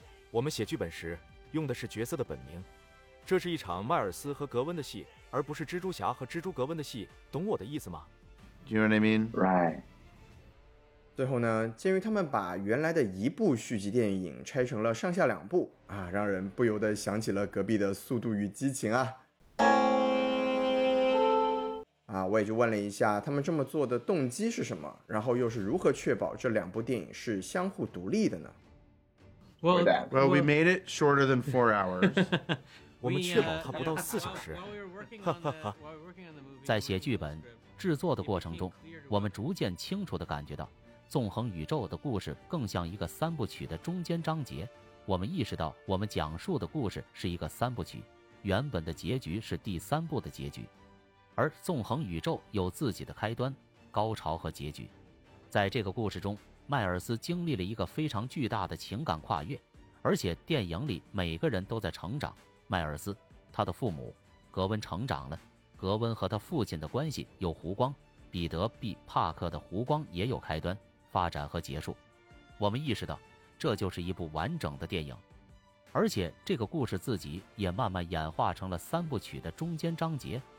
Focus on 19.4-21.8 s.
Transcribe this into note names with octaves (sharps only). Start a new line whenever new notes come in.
A2 G3 G#3 A#3 C4 C#4
A4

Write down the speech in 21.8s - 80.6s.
啊！我也就问了一下，他们这么做的动机是什么，然后又是如何确保这两部电影是相互独立的呢？Well, well, we made it shorter than four hours. 我们确保它不到四小时。哈哈哈！在写剧本制作的过程中，我们逐渐清楚地感觉到。纵横宇宙的故事更像一个三部曲的中间章节。我们意识到，我们讲述的故事是一个三部曲，原本的结局是第三部的结局，而纵横宇宙有自己的开端、高潮和结局。在这个故事中，迈尔斯经历了一个非常巨大的情感跨越，而且电影里每个人都在成长。迈尔斯，他的父母，格温成长了。格温和他父亲的关系有弧光，彼得 ·B· 帕克的弧光也有开端。发展和结束，我们意识到这就是一部完整的电影，而且这个故事自己也慢慢演化成了三部曲的中间章节，